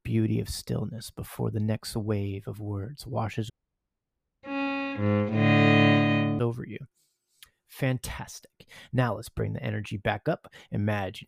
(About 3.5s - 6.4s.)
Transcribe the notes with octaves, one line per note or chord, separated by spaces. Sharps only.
C#4
G#2
A2 D3 D#5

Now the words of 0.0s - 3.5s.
beauty of stillness before the next wave of words washes